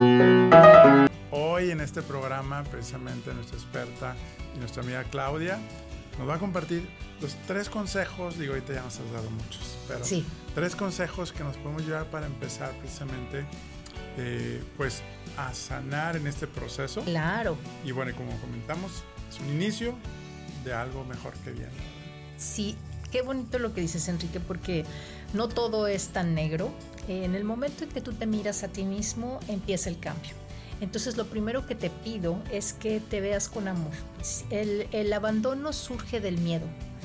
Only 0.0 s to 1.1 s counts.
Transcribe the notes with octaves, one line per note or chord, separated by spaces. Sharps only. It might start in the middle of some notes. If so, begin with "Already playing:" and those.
Already playing: B2
F#3
E3 E5
D#5
E5
C#3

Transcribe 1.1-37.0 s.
Bueno, hoy en este programa, precisamente nuestra experta y nuestra amiga Claudia nos va a compartir los tres consejos, digo, ahorita ya nos has dado muchos, pero Sí. tres consejos que nos podemos llevar para empezar precisamente, eh, pues, a sanar en este proceso. Claro. Y bueno, como comentamos, es un inicio de algo mejor que viene. Sí, qué bonito lo que dices, Enrique, porque no todo es tan negro. En el momento en que tú te miras a ti mismo, empieza el cambio. Entonces, lo primero que te pido es que te veas con amor. El, el abandono surge del miedo.